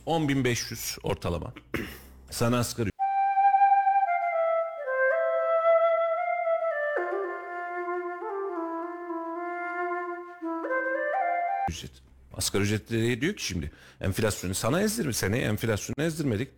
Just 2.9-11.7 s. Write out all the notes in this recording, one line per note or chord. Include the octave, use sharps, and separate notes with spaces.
G5
F5
F5
E5
D5
C5
E5
F5
E5
E5
D5
F4
G4
F4
A4
G4
F4
E4
F4
E4
F4
E4
D5
C5
C5
D5
G5
F5
G5